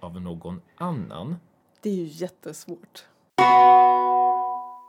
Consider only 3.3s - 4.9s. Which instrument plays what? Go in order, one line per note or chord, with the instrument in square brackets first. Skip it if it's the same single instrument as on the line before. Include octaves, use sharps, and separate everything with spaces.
[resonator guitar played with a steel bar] B3 F#4 [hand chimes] F#5 B5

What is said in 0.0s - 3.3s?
av någon annan? Det är ju jättesvårt.